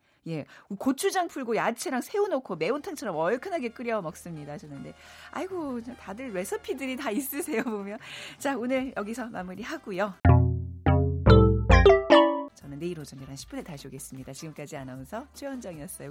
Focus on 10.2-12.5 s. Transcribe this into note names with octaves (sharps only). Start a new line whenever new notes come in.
F2 B2
F2 C#3
C2 A2 C3 A4
A#1 F2 G5 C6 G#6 A#6
G4 E5
C#4 E4 D5 A#5 B5 C#6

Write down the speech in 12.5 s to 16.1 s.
저는 내일 오전 11시 10분에 다시 오겠습니다. 지금까지 아나운서 최현정이었어요.